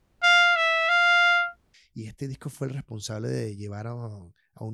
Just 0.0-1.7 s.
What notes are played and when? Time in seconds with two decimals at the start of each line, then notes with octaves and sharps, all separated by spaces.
0.23 F5
0.56 E5
0.89 F5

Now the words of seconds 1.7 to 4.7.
y este disco fue el responsable de llevar a, un